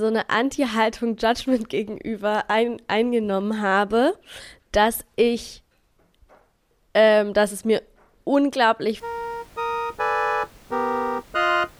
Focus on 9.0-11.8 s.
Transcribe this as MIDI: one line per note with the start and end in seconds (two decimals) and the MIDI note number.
9.02 9.41 70
9.57 9.89 70
9.57 9.89 87
9.99 10.43 69
9.99 10.43 71
9.99 10.43 74
9.99 10.43 80
10.71 11.18 59
10.71 11.18 67
10.71 11.18 70
11.35 11.63 65
11.35 11.63 75
11.35 11.63 84
11.35 11.63 87
11.35 11.63 89
11.35 11.63 90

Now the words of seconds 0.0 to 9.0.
eine Anti-Haltung Judgment gegenüber ein, eingenommen habe, dass ich ähm, dass es mir unglaublich